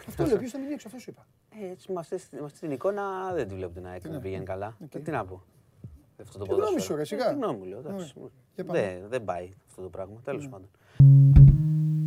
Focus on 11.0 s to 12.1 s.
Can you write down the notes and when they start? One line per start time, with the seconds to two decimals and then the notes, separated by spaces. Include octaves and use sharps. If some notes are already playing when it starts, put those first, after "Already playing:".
Already playing: C#3
11.36 C#3
11.48 D#3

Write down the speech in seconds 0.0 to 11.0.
Αυτό λέω, ποιος θα μείνει έξω, αυτό σου είπα. Ε, έτσι με, αυτές, με αυτή την εικόνα δεν τη βλέπω την ΑΕΚ να πηγαίνει καλά. Ε, Τι να πω. Αυτό το Τη γνώμη ποδόσφαιρο. σου, ρε, Ε, σιγά. Τη γνώμη μου λέω. εντάξει. Ωραία. Για πάμε. Δεν, δεν πάει αυτό το πράγμα. Τέλος πάντων.